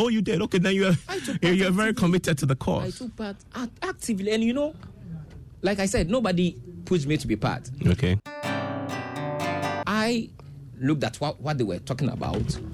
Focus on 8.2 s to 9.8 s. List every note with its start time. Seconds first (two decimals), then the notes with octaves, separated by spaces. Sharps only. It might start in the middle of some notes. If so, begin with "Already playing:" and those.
8.26 D4
8.43 G#2 C3 E3 C#4 D5 G5
8.89 F#2 B2 G4
9.16 D3
9.40 G2 F3 B3 F4
9.62 A#3 B3 D4 G4